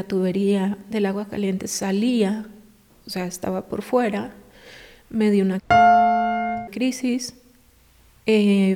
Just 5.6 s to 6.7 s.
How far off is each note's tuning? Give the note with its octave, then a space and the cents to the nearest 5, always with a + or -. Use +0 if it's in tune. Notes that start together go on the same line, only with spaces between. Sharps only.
A3 +0 F5 +15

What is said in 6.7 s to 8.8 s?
crisis, eh,